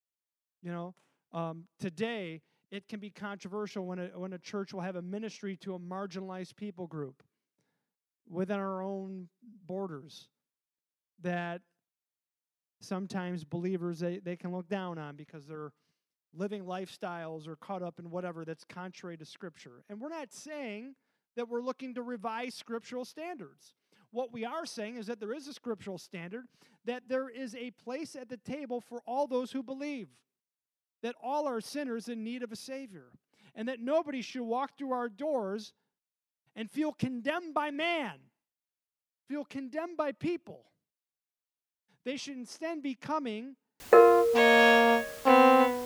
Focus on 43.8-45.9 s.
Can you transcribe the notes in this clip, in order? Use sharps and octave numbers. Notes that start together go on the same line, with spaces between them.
F4 A#4
A#3 C#5 D#5
B3 C4